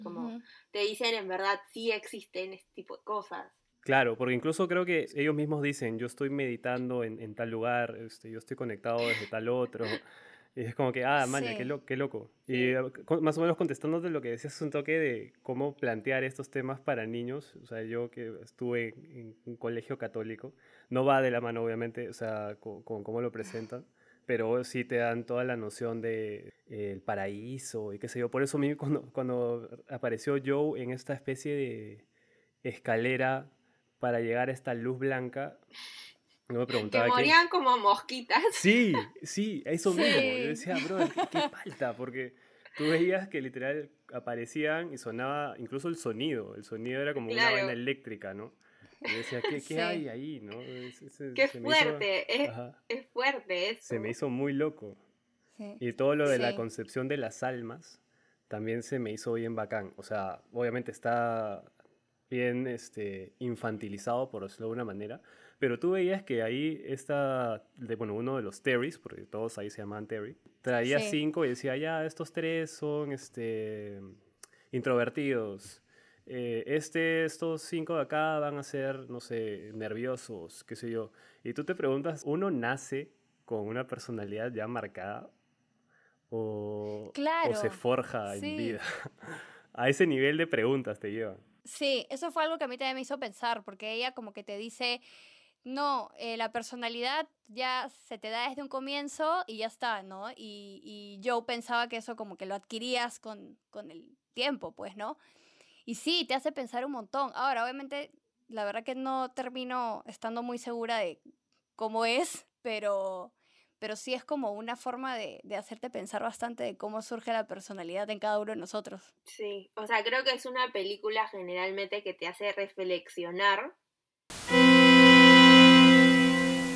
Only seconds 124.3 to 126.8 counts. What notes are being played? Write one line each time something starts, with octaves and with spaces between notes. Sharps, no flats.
F3 C4 B4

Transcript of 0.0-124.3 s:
Como te dicen, en verdad sí existen este tipo de cosas. Claro, porque incluso creo que ellos mismos dicen, yo estoy meditando en, en tal lugar, este, yo estoy conectado desde tal otro. Y es como que, ah, maña, qué, qué, loco. Y eh, más o menos contestándote lo que decías, un toque de cómo plantear estos temas para niños. O sea, yo que estuve en un colegio católico, no va de la mano, obviamente, o sea, con, cómo lo presentan, pero sí te dan toda la noción de eh, el paraíso y qué sé yo. Por eso a mí cuando, cuando apareció Joe en esta especie de escalera para llegar a esta luz blanca. No me preguntaba. Que morían como mosquitas. Sí, sí, eso mismo. Yo decía, bro, ¿qué, falta? Porque tú veías que literal aparecían y sonaba incluso el sonido. El sonido era como una vaina eléctrica, ¿no? Y decía, ¿qué, hay ahí? ¿no? Qué fuerte, es, fuerte eso. Se me hizo muy loco. Y todo lo de la concepción de las almas también se me hizo bien bacán. O sea, obviamente está bien este, infantilizado, por decirlo de una manera, pero tú veías que ahí está, bueno, uno de los Terrys, porque todos ahí se llaman Terry, traía cinco y decía, ya, estos tres son este, introvertidos. Eh, este, estos cinco de acá van a ser, no sé, nerviosos, qué sé yo. Y tú te preguntas, ¿uno nace con una personalidad ya marcada? ¿O, o se forja en vida? a ese nivel de preguntas te llevan. Sí, eso fue algo que a mí también me hizo pensar, porque ella como que te dice, no, eh, la personalidad ya se te da desde un comienzo y ya está, ¿no? Y, y yo pensaba que eso como que lo adquirías con, con el tiempo, pues, ¿no? Y sí, te hace pensar un montón. Ahora, obviamente, la verdad que no termino estando muy segura de cómo es, pero, pero sí es como una forma de, de, hacerte pensar bastante de cómo surge la personalidad en cada uno de nosotros. Sí, o sea, creo que es una película generalmente que te hace reflexionar